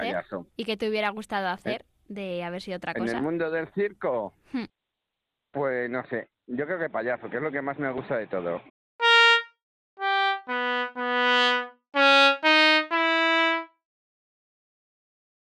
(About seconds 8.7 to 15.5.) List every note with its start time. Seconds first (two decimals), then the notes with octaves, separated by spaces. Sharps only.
9.02 A#4
10.00 G4
10.49 B3
10.98 B3
11.96 C#4
12.44 D#4
12.93 E4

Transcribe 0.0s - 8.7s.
Payaso. ¿Y qué te hubiera gustado hacer de haber sido otra cosa? En el mundo del circo, Hmm. pues no sé. Yo creo que payaso, que es lo que más me gusta de todo.